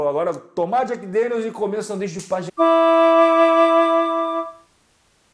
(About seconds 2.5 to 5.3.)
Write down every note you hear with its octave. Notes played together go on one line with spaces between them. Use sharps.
E4 D6